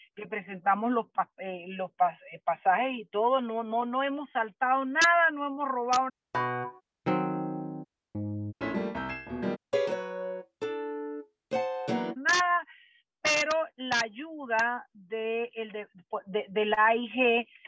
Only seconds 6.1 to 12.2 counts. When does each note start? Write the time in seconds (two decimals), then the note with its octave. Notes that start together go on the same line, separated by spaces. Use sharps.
6.35 B2
7.06 D#3 F#3 C4
8.15 G#2
8.61 A#1 A2 C#4 E4 A4 B6
8.73 F3 G3 A3 A#3
8.95 C2 A#5 E6 G6
9.09 G#6 C7 E7
9.27 D#1 B2
9.42 B2 D#3 F3 G3 G#3
9.73 G4 G#4 B4 C#5 F5
9.87 F#3 F#4 B4 C#5
10.62 D4 A4
11.51 G#4 C5 F#5 A5
11.88 E3 F#3 A#3 B3 D4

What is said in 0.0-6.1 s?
que presentamos los, eh, los eh, pasajes y todo, no, no, no hemos saltado nada, no hemos robado